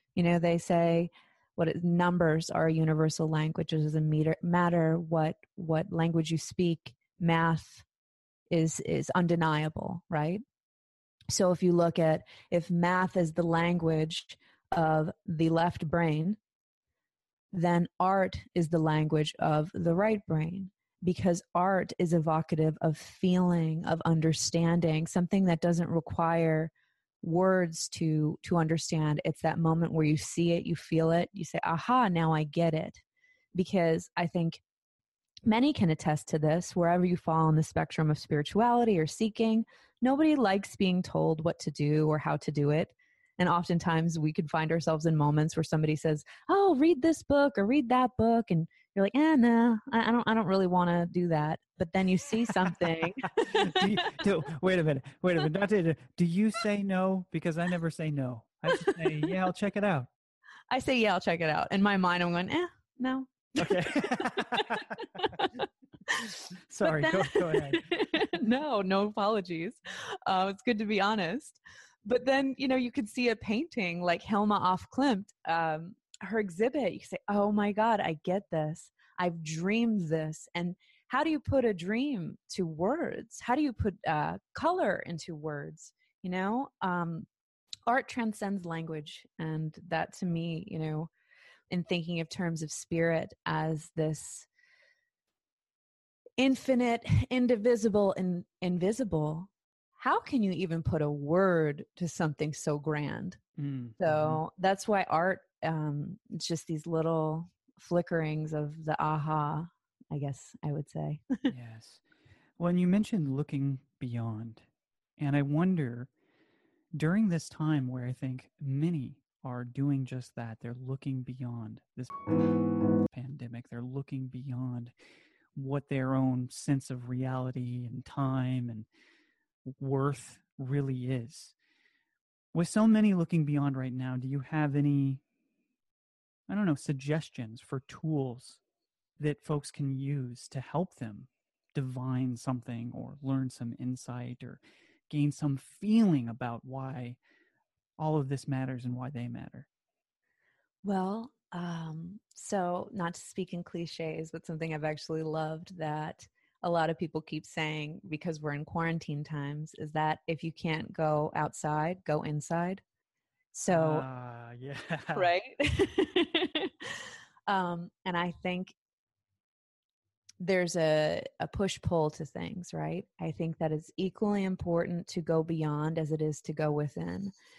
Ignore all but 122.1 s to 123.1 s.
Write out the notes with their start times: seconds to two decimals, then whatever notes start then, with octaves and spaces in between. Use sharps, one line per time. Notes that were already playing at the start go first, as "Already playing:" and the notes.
Already playing: C#6
122.27 G#2 E3 B3
122.81 G#2 E3 B3